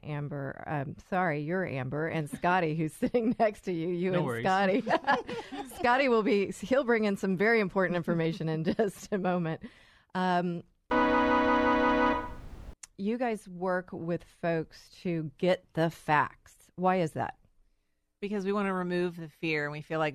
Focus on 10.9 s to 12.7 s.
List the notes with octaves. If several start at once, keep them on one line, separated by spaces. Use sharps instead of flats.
B3 C#4 D#4 B4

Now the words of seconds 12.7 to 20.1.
you guys work with folks to get the facts. Why is that? Because we want to remove the fear and we feel like